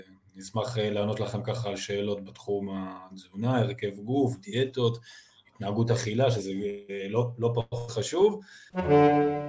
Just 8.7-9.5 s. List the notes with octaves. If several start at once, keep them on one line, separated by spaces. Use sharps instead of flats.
F#3
F2
D3